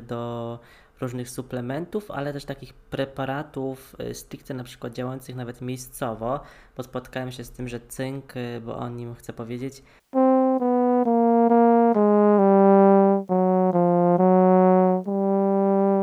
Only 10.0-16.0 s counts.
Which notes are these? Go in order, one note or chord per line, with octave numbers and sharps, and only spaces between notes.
C4
B3
A#3
A#3
G#3
G3
F#3
F3
F#3
G3